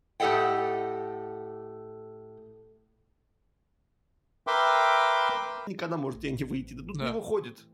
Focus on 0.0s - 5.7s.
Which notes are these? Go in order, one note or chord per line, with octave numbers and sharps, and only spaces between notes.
A2 G4 A4 D#5 F#5 G5
A#4 B4 E5 G5 C6 D6